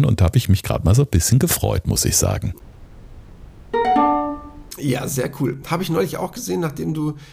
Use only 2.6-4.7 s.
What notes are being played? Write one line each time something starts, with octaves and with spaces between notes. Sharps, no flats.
A#4
F#5
D4